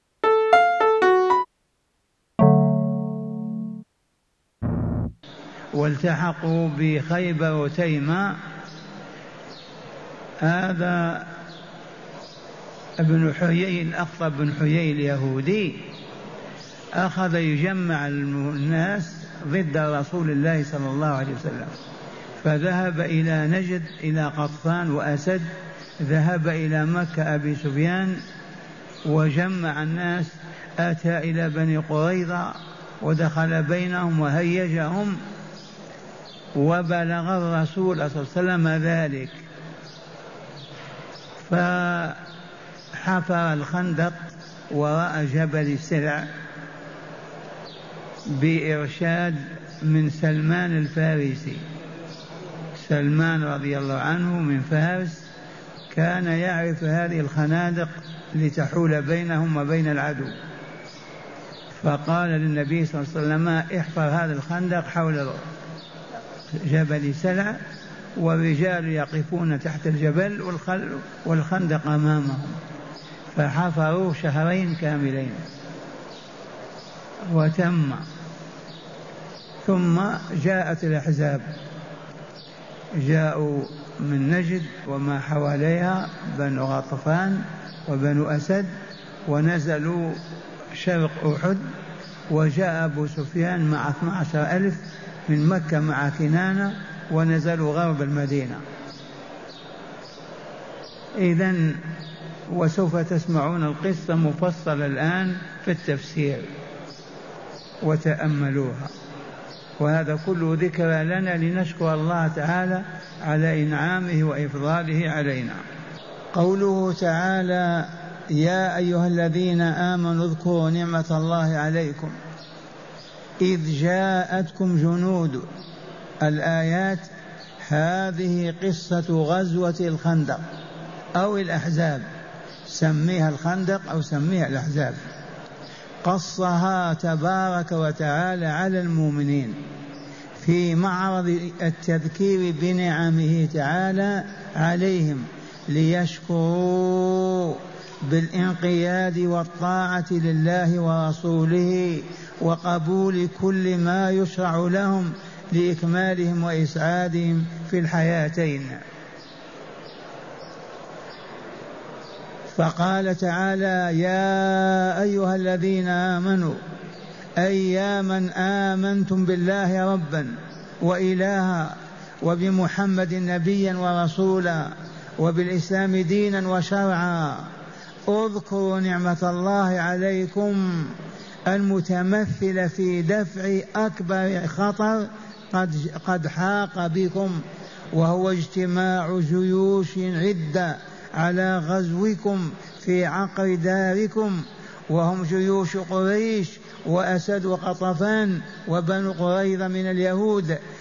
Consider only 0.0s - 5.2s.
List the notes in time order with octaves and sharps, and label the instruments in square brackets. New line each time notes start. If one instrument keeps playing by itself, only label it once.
[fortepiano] A4
F5
A4
F#4
B5
[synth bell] D3 F#3 A3
[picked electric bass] A1 E2 A#2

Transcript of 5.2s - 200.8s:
والتحقوا بخيبر وتيمة. هذا ابن حيي الأخطب بن حيي اليهودي. أخذ يجمع الناس ضد رسول الله صلى الله عليه وسلم. فذهب إلى نجد إلى قطفان وأسد. ذهب إلى مكة أبي سفيان وجمع الناس أتى إلى بني قريظة ودخل بينهم وهيجهم وبلغ الرسول صلى الله عليه وسلم ذلك. فحفر الخندق وراء جبل السرع بإرشاد من سلمان الفارسي. سلمان رضي الله عنه من فارس كان يعرف هذه الخنادق لتحول بينهم وبين العدو. فقال للنبي صلى الله عليه وسلم احفر هذا الخندق حول جبل سلع والرجال يقفون تحت الجبل والخندق أمامهم. فحفروا شهرين كاملين. وتم. ثم جاءت الأحزاب. جاءوا من نجد وما حواليها بنو غطفان وبنو أسد ونزلوا شرق أحد وجاء أبو سفيان مع 12 ألف من مكة مع كنانة ونزلوا غرب المدينة. إذا وسوف تسمعون القصة مفصلة الآن في التفسير. وتأملوها. وهذا كله ذكرى لنا لنشكر الله تعالى على إنعامه وإفضاله علينا. قوله تعالى يا أيها الذين آمنوا اذكروا نعمة الله عليكم. إذ جاءتكم جنود. الآيات هذه قصة غزوة الخندق أو الأحزاب. سميها الخندق أو سميها الأحزاب. قصها تبارك وتعالى على المؤمنين في معرض التذكير بنعمه تعالى عليهم ليشكروا بالانقياد والطاعة لله ورسوله وقبول كل ما يشرع لهم لإكمالهم وإسعادهم في الحياتين. فقال تعالى يا أيها الذين آمنوا أي يا من آمنتم بالله ربا وإلها وبمحمد نبيا ورسولا وبالإسلام دينا وشرعا اذكروا نعمة الله عليكم المتمثله في دفع أكبر خطر قد قد حاق بكم وهو اجتماع جيوش عدة على غزوكم في عقر داركم وهم جيوش قريش وأسد وقطفان وبنو قريظة من اليهود.